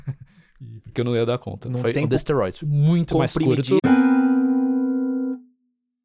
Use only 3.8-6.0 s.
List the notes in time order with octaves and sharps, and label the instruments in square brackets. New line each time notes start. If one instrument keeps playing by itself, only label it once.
[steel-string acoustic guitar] B3 C4 A#4 B4 G5 G#5